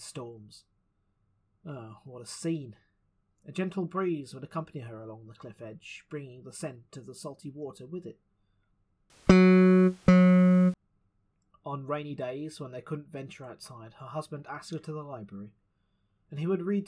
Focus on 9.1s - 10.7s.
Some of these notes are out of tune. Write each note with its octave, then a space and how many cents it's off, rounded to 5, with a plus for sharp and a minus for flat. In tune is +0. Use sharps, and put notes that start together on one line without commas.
F#3 -5
F#3 -30